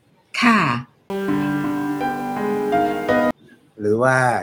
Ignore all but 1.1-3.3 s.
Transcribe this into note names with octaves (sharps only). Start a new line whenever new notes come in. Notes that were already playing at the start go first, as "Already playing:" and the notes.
Already playing: G3
D3
D3
B3 G5
G#3
D#3 F5
B3 D#5